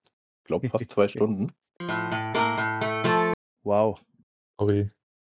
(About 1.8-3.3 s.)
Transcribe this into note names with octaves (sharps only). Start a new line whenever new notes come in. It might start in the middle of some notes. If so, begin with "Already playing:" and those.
Already playing: F3
A2
A2
A2 A#3 A#4
A2
A3
F3 A3 A4